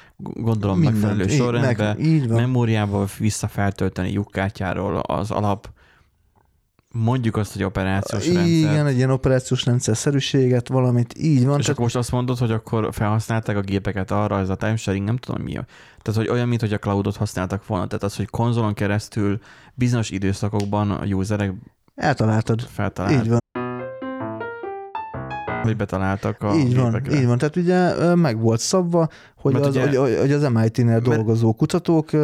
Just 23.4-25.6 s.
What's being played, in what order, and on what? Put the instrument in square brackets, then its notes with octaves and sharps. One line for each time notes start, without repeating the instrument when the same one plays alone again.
[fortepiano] B2
C5
C4
A2
A#4
G4
A5
C2
G#5
A#1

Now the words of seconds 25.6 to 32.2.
vagy betaláltak a így van, gépekre. így van. Tehát ugye meg volt szabva, hogy Mert az, ugye- hogy, hogy az MIT-nél dolgozó kutatók